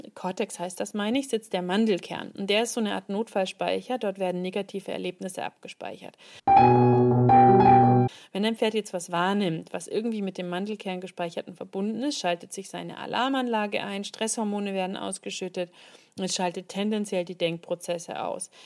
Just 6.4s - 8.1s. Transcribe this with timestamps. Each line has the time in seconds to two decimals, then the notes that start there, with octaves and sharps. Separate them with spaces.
6.47 G5
6.57 B2 G#5
6.75 B2
6.93 B2
7.11 B2
7.29 B2 G5
7.48 G3
7.60 G#5
7.65 B2 G5
7.83 B2